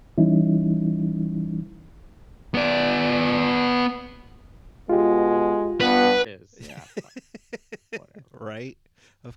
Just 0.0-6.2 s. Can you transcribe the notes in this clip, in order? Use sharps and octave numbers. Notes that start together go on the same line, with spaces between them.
E3 G3 C#4 D#4 E4
B3 D5
B2 G#3 F4 G4
G2 B3 B4